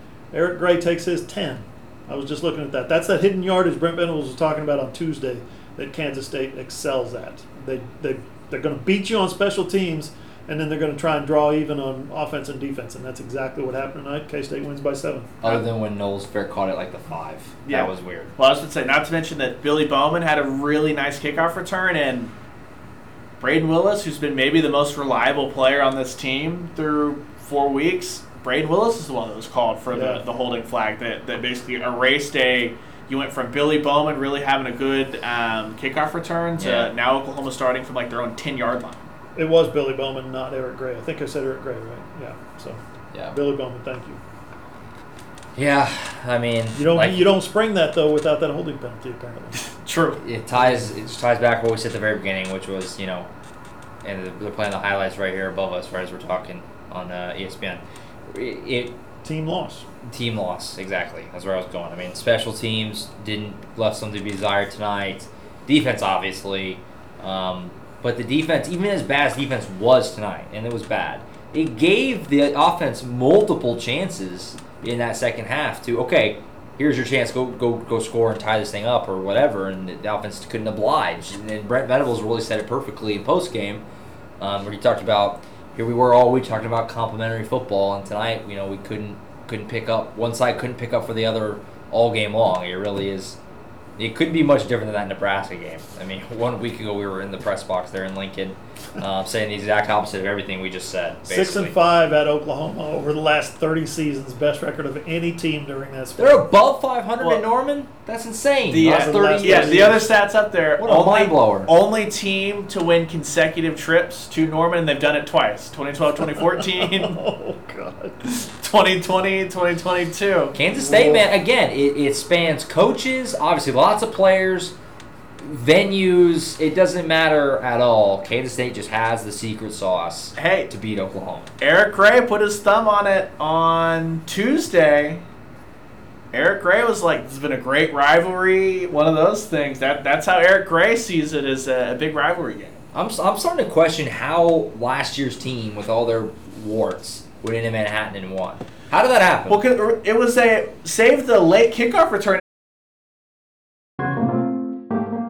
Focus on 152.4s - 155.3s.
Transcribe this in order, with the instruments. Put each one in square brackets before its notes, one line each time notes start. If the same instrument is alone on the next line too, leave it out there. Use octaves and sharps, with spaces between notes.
[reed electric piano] E2 C#3 F#4 B4 C6 G#6
A2 C3 A#3
A3 C4 F4
G#2 A3 A#3 G4
A#3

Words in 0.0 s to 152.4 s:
Eric Gray takes his 10. I was just looking at that. That's that hidden yardage Brent Venables was talking about on Tuesday that Kansas State excels at. They they they're going to beat you on special teams, and then they're going to try and draw even on offense and defense, and that's exactly what happened tonight. K State wins by seven. Other than when Knowles Fair caught it like the five. Yeah. That was weird. Well, I was going to say, not to mention that Billy Bowman had a really nice kickoff return, and Brayden Willis, who's been maybe the most reliable player on this team through four weeks, Brayden Willis is the one that was called for Yeah. the, the holding flag that, that basically erased a. You went from Billy Bowman really having a good um, kickoff return to Yeah. now Oklahoma starting from like their own 10 yard line. It was Billy Bowman, not Eric Gray. I think I said Eric Gray, right? Yeah. So Yeah. Billy Bowman, thank you. Yeah. I mean, You don't like, you don't spring that though without that holding penalty apparently. True. it ties it just ties back to what we said at the very beginning, which was you know, and they're playing the highlights right here above us, right as we're talking on uh, ESPN. It, Team loss. team loss exactly. That's where I was going. I mean, special teams didn't left something to be desired tonight. Defense, obviously, um, but the defense, even as bad as defense was tonight, and it was bad, it gave the offense multiple chances in that second half to okay. Here's your chance. Go go go score and tie this thing up or whatever. And the, the offense couldn't oblige. And, then Brent Venables really said it perfectly in post game, um, where he talked about here we were all week talking about complimentary football, and tonight you know we couldn't couldn't pick up one side couldn't pick up for the other all game long. It really is. It couldn't be much different than that Nebraska game. I mean, one week ago we were in the press box there in Lincoln, uh, saying the exact opposite of everything we just said. Six and five at Oklahoma over the last 30 seasons, best record of any team during that span. They're above 500 Well, in Norman. That's insane. The, uh, 30 last yeah, the other stats up there. What a only, mind blower. Only team to win consecutive trips to Norman, and they've done it twice 2012, 2014, oh God! 2020, 2022. Kansas State, man, again, it, it spans coaches, obviously lots of players, venues. It doesn't matter at all. Kansas State just has the secret sauce Hey, to beat Oklahoma. Eric Gray put his thumb on it on Tuesday. Eric Gray was like, "It's been a great rivalry." One of those things. That that's how Eric Gray sees it as a, a big rivalry game. I'm, s- I'm starting to question how last year's team, with all their warts, went into Manhattan and won. How did that happen? Well, it was a save the late kickoff return.